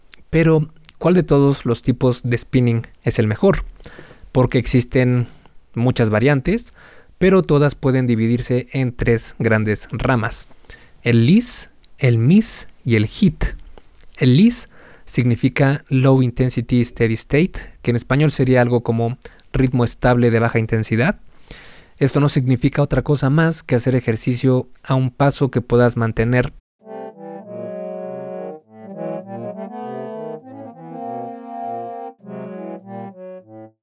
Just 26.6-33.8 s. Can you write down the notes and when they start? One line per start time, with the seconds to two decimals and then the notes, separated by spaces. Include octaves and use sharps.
26.82 C3 G3 A3
27.12 E3 G3
27.34 A3
27.42 A#2 F#3 G#3
28.02 C3
28.31 D#3
28.62 A2
28.82 G3
28.91 E3 F#3 G#3
29.22 A#2 G3
29.37 F#3 G#3
29.52 G3 A3
29.61 A#3
29.66 A3 B3
29.81 C3
30.12 D#3
30.41 A2 C4
30.51 C#4
30.60 A#3 C4
30.72 E3 C4
30.80 B3
30.88 A#3 C4
31.01 B2
31.61 A#2
32.21 C3 F#3 G#3
32.51 E3
32.81 A#2 G3
33.11 F#3
33.41 A2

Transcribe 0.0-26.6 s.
Pero, ¿cuál de todos los tipos de spinning es el mejor? Porque existen muchas variantes, pero todas pueden dividirse en tres grandes ramas. El LIS, el MIS y el HIT. El LIS significa Low Intensity Steady State, que en español sería algo como ritmo estable de baja intensidad. Esto no significa otra cosa más que hacer ejercicio a un paso que puedas mantener